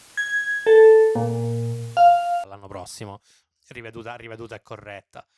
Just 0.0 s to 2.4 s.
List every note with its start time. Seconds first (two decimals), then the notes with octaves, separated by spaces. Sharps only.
0.17 G#6
0.66 A4
1.15 A#2
1.97 F5